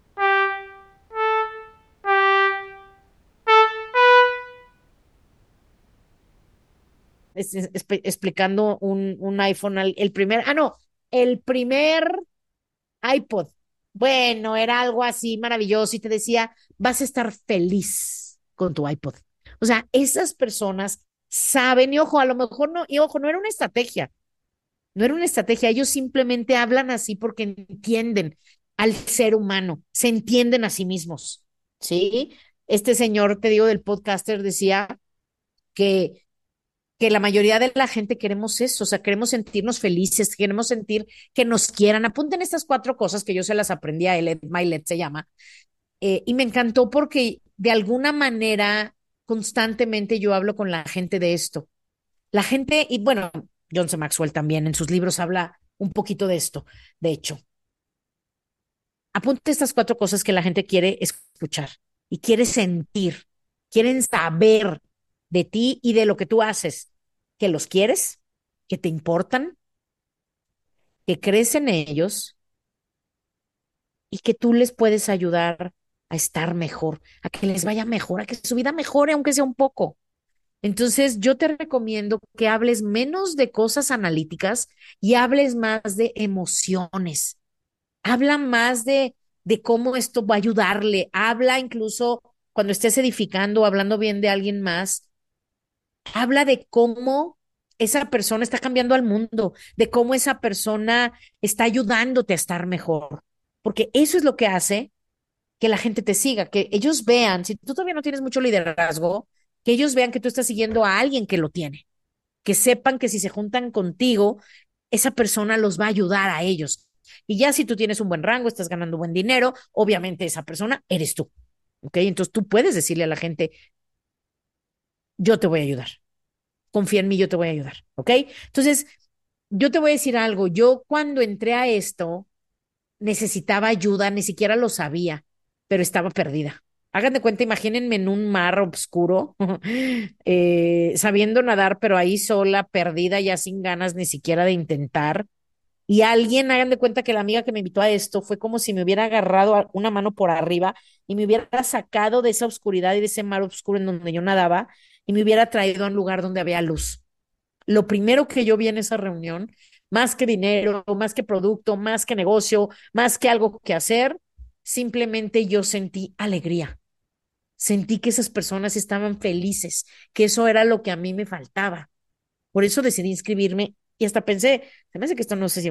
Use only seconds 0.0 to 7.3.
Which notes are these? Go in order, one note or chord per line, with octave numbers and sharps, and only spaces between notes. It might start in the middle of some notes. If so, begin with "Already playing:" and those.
G4
A4
G4
A4
B4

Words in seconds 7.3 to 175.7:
explicando un, un iPhone, el primer, ah, no, el primer iPod. Bueno, era algo así maravilloso y te decía, vas a estar feliz con tu iPod. O sea, esas personas saben, y ojo, a lo mejor no, y ojo, no era una estrategia, no era una estrategia, ellos simplemente hablan así porque entienden al ser humano, se entienden a sí mismos, ¿sí? Este señor, te digo, del podcaster decía que, que la mayoría de la gente queremos eso, o sea, queremos sentirnos felices, queremos sentir que nos quieran. Apunten estas cuatro cosas que yo se las aprendí a él, Mylet se llama, eh, y me encantó porque de alguna manera constantemente yo hablo con la gente de esto. La gente, y bueno, John C. Maxwell también en sus libros habla un poquito de esto, de hecho. Apunte estas cuatro cosas que la gente quiere escuchar y quiere sentir, quieren saber de ti y de lo que tú haces, que los quieres, que te importan, que crees en ellos y que tú les puedes ayudar a estar mejor, a que les vaya mejor, a que su vida mejore, aunque sea un poco. Entonces, yo te recomiendo que hables menos de cosas analíticas y hables más de emociones. Habla más de, de cómo esto va a ayudarle. Habla incluso cuando estés edificando, hablando bien de alguien más. Habla de cómo esa persona está cambiando al mundo, de cómo esa persona está ayudándote a estar mejor. Porque eso es lo que hace que la gente te siga, que ellos vean, si tú todavía no tienes mucho liderazgo, que ellos vean que tú estás siguiendo a alguien que lo tiene, que sepan que si se juntan contigo, esa persona los va a ayudar a ellos. Y ya si tú tienes un buen rango, estás ganando buen dinero, obviamente esa persona eres tú. ¿Ok? Entonces tú puedes decirle a la gente, yo te voy a ayudar. Confía en mí, yo te voy a ayudar. ¿Ok? Entonces, yo te voy a decir algo. Yo cuando entré a esto, necesitaba ayuda, ni siquiera lo sabía, pero estaba perdida. Hagan de cuenta, imagínense en un mar oscuro, eh, sabiendo nadar, pero ahí sola, perdida, ya sin ganas ni siquiera de intentar. Y alguien, hagan de cuenta que la amiga que me invitó a esto fue como si me hubiera agarrado una mano por arriba y me hubiera sacado de esa oscuridad y de ese mar oscuro en donde yo nadaba y me hubiera traído a un lugar donde había luz. Lo primero que yo vi en esa reunión, más que dinero, más que producto, más que negocio, más que algo que hacer, simplemente yo sentí alegría sentí que esas personas estaban felices, que eso era lo que a mí me faltaba. Por eso decidí inscribirme y hasta pensé, se me hace que esto no sé si